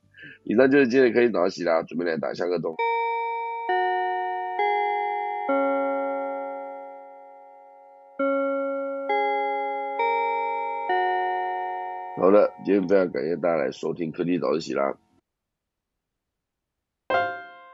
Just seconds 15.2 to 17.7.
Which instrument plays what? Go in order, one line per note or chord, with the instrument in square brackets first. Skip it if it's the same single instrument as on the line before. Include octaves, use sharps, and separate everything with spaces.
[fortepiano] C5 F5